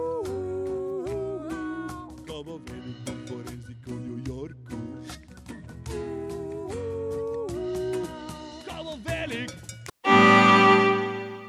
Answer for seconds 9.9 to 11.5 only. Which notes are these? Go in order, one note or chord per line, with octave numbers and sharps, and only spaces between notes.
A2 G3 B3 D4 G4